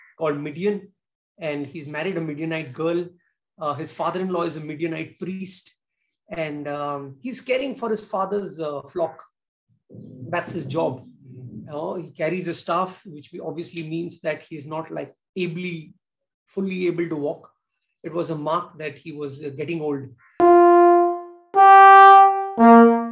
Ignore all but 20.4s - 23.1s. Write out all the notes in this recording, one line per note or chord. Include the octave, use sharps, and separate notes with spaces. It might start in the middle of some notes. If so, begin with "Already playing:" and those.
Already playing: F4
G4
A#3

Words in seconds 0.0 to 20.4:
called Midian and he's married a Midianite girl. Uh, his father in law is a Midianite priest and um, he's caring for his father's uh, flock. That's his job. he carries a staff, which obviously means that he's not like ably, fully able to walk. It was a mark that he was uh, getting old